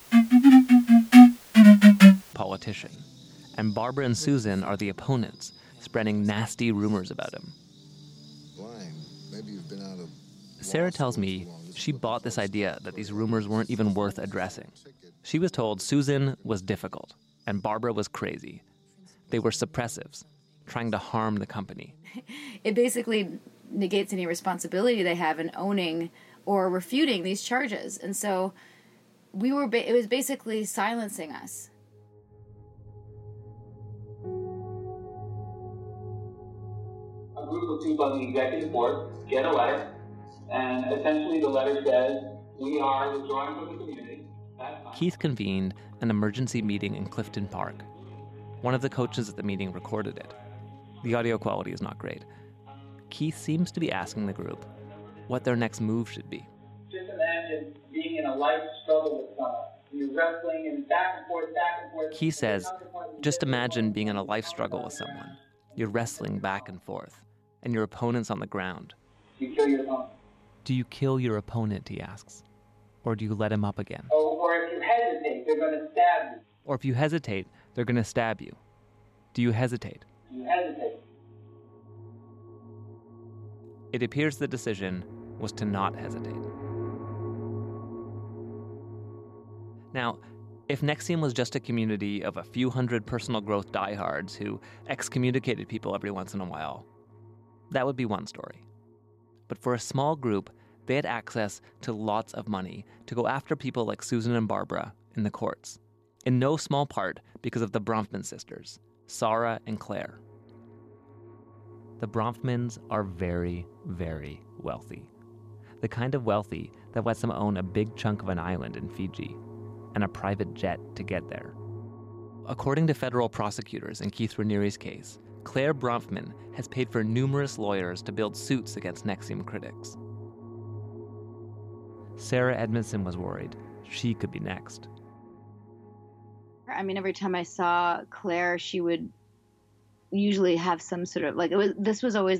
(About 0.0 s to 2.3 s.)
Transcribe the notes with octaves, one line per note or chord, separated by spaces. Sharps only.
A#3
B3
C#4
C4
B3
A#3
B3
A3
G#3
G#3
G3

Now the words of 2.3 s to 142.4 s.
politician, and Barbara and Susan are the opponents, spreading nasty rumors about him. Blind. Maybe you've been out of. Sarah tells me she bought this idea that these rumors weren't even worth addressing. She was told Susan was difficult and Barbara was crazy. They were suppressives, trying to harm the company. It basically negates any responsibility they have in owning or refuting these charges, and so we were. Ba- it was basically silencing us. a group of people on the executive board get a letter, and essentially the letter says, we are withdrawing from the community. Keith convened an emergency meeting in Clifton Park. One of the coaches at the meeting recorded it. The audio quality is not great. Keith seems to be asking the group what their next move should be. Just imagine being in a life struggle with someone. You're wrestling and back and forth, back and forth. Keith says, just imagine being in a life struggle with someone. You're wrestling back and forth, and your opponent's on the ground. You kill your opponent. Do you kill your opponent, he asks, or do you let him up again? Or, or if you hesitate, they're going to stab you. Or if you hesitate, they're going to stab you. Do you hesitate? Do You hesitate. It appears the decision was to not hesitate. Now, if NXIVM was just a community of a few hundred personal growth diehards who excommunicated people every once in a while, that would be one story. But for a small group, they had access to lots of money to go after people like Susan and Barbara in the courts, in no small part because of the Bronfman sisters, Sara and Clare. The Bronfmans are very, very wealthy. The kind of wealthy that lets them own a big chunk of an island in Fiji and a private jet to get there. According to federal prosecutors in Keith Raniere's case, Clare Bronfman has paid for numerous lawyers to build suits against NXIVM critics. Sarah Edmondson was worried she could be next. I mean, every time I saw Clare, she would usually have some sort of like it was. This was always